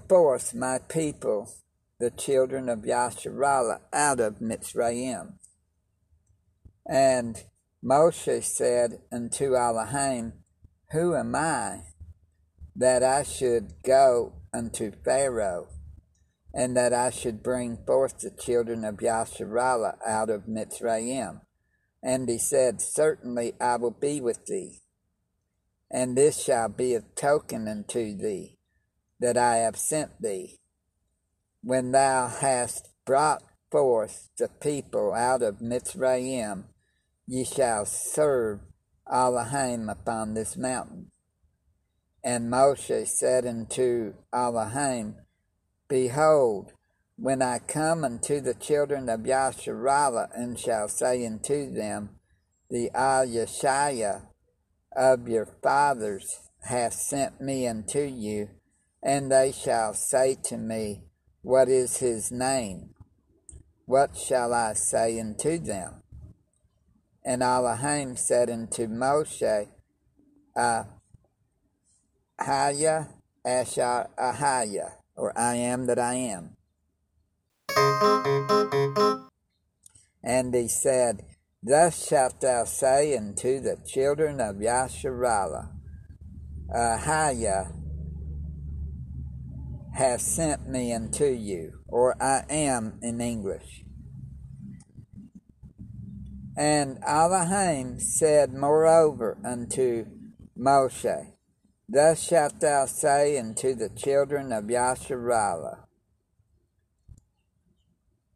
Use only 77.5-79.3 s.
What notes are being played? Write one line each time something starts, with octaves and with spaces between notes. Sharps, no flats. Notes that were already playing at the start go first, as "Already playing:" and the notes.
C#5
C#3 C5 D#5
G#3 C4
C#3
G#3 C4
C#3
G#3 C4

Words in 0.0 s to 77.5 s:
forth my people the children of Yasharallah out of Mitzrayim. And Moshe said unto Elohim, Who am I that I should go unto Pharaoh, and that I should bring forth the children of Yasharallah out of Mitzrayim? And he said, Certainly I will be with thee, and this shall be a token unto thee that I have sent thee when thou hast brought forth the people out of Mitzrayim, ye shall serve Elohim upon this mountain. And Moshe said unto Elohim, Behold, when I come unto the children of Yasharallah, and shall say unto them, The Al of your fathers hath sent me unto you, and they shall say to me, what is his name? What shall I say unto them? And Elohim said unto Moshe, Ahaya Ashar Ahaya, or I am that I am.